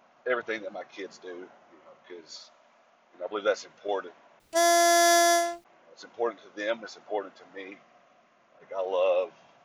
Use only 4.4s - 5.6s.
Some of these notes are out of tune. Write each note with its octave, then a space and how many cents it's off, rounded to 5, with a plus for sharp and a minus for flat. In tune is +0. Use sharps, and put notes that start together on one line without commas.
F4 -35